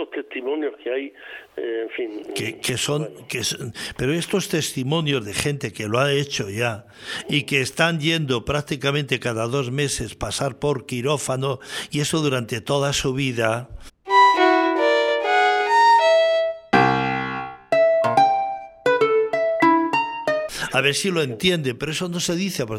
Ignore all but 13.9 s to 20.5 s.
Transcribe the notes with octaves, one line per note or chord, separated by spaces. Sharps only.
G4 B5
E4 F#4
A#4 D5
G#4 F#5
A#5
E5
C2 G4 G5
E5
A#2
G5
B4
A4
E5
E4
A#5
D#5